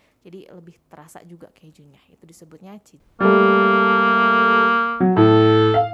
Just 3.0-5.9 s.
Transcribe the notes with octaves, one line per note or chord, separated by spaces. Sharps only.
G3 A3 A#3
F#3
A2 A4
F5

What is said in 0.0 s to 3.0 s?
Jadi lebih terasa juga kejunya. Itu disebutnya